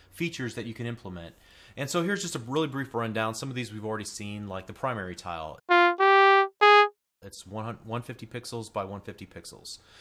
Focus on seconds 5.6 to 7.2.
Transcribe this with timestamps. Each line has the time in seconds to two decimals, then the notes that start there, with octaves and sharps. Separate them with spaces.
5.70 F4
6.00 G4
6.62 G#4